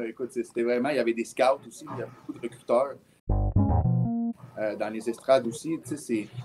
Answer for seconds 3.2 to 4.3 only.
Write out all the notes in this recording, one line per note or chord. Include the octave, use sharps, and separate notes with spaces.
G1
G2 G#3 C#4
D#2 G#2
B2 F3
A#3